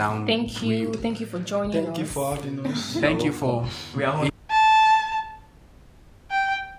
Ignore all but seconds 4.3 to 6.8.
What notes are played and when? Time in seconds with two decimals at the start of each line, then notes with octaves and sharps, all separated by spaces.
4.51 A5
6.31 G5